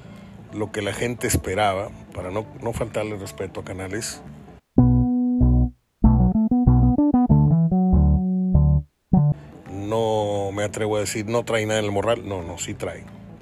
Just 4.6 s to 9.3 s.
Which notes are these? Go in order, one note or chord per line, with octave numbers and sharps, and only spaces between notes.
B1 B2 B3
B1 B2
B1 B2 A3
F#3
A3
B3
B1 B2 B3
B3
D4
B3
D2 D3 A3
E3
F#3
D2 D3
D2 D3
F#3
D3